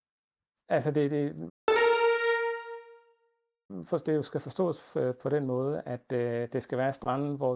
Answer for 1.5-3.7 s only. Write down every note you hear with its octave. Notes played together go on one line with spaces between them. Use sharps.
A4
A#4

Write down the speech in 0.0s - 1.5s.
Altså det, det,